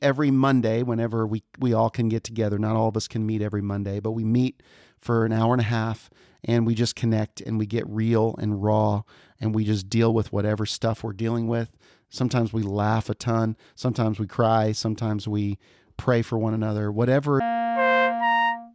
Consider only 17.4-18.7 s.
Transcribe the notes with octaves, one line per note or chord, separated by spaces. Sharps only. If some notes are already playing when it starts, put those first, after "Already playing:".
Already playing: A#3
C5
A#5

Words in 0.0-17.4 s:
every Monday whenever we we all can get together. Not all of us can meet every Monday, but we meet for an hour and a half and we just connect and we get real and raw and we just deal with whatever stuff we're dealing with. Sometimes we laugh a ton, sometimes we cry, sometimes we pray for one another. Whatever